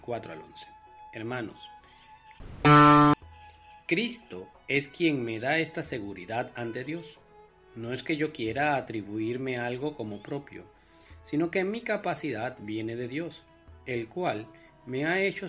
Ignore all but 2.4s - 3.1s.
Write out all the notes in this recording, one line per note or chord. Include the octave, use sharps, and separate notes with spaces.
D3